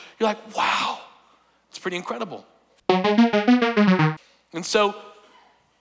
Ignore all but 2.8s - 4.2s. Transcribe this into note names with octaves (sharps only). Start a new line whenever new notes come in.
F#3
G#3
A#3
G#3
B3
A#3
G#3
F#3
D#3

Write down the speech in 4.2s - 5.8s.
And so